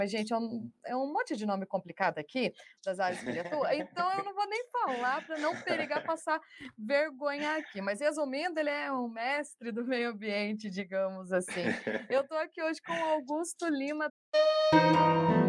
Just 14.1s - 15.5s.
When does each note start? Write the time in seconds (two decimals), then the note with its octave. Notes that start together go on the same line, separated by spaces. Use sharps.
14.34 D#5
14.72 E3 D#4 C5
14.93 E2 G2 A#5
15.28 F3 G3 A3 B3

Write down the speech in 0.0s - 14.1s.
mas, gente, é um, é um monte de nome complicado aqui, das áreas que ele atua, então eu não vou nem falar para não perigar passar vergonha aqui. Mas, resumindo, ele é um mestre do meio ambiente, digamos assim. Eu estou aqui hoje com Augusto Lima